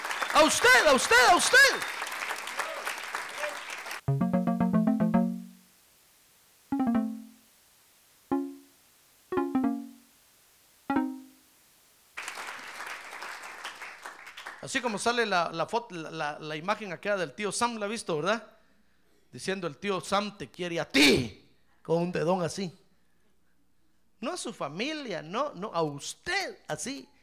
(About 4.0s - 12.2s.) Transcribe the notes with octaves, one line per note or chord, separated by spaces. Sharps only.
C#3
F#3 A#3
F#3 A#3
F#3 A#3
F#3 A#3
F3 A3
A3 C4
F3 A3
F#3 A#3
C#4
C4
A#3
A3 C4
C#4 F4
F#4
C#4 F4
C4
A#3 C#4
C#4
C4 D#4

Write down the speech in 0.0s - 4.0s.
A usted, a usted, a usted.